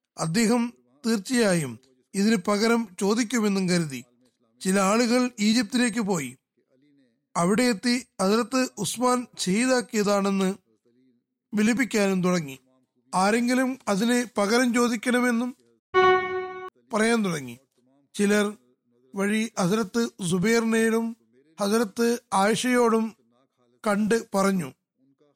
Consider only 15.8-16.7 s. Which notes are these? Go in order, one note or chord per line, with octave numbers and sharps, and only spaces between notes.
F#4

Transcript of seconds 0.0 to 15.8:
അദ്ദേഹം തീർച്ചയായും ഇതിന് പകരം ചോദിക്കുമെന്നും കരുതി. ചില ആളുകൾ ഈജിപ്തിലേക്ക് പോയി. അവിടെ എത്തി അതിർത്ത് ഉസ്മാൻ ചെയ്താക്കിയതാണെന്ന് വിലപിക്കാനും തുടങ്ങി. ആരെങ്കിലും അതിന് പകരം ചോദിക്കണമെന്നും